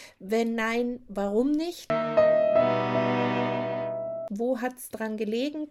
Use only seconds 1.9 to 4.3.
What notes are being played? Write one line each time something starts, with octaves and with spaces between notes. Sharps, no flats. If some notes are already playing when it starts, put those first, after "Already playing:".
Already playing: D#3 A#3 D#4 A#4 E5
D#5
B2 G3 B3 D#4 E5
E5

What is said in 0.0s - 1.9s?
Wenn nein, warum nicht?